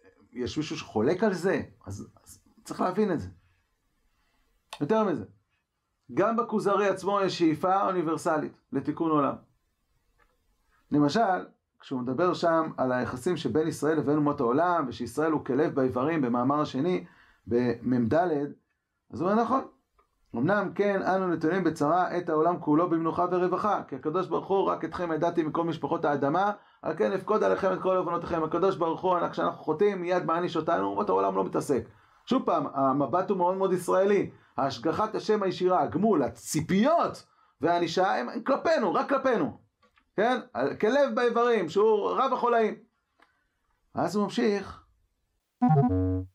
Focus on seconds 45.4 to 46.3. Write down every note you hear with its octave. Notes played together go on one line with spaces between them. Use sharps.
B3
D#3
C#3
B3
F#2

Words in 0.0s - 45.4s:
יש מישהו שחולק על זה, אז, אז צריך להבין את זה. יותר מזה, גם בכוזרי עצמו יש שאיפה אוניברסלית לתיקון עולם. למשל, כשהוא מדבר שם על היחסים שבין ישראל לבין אומות העולם, ושישראל הוא כלב באיברים במאמר השני, במ"ד, אז הוא אומר נכון. אמנם כן אנו נתונים בצרה את העולם כולו במנוחה ורווחה, כי הקדוש ברוך הוא רק אתכם ידעתי מכל משפחות האדמה, על כן אפקוד עליכם את כל עוונותיכם. הקדוש ברוך הוא, כשאנחנו חוטאים, מיד מעניש אותנו, אומות העולם לא מתעסק. שוב פעם, המבט הוא מאוד מאוד ישראלי. השגחת השם הישירה, הגמול, הציפיות והענישה הם כלפינו, רק כלפינו. כן? כלב באיברים, שהוא רב החולאים. אז הוא ממשיך,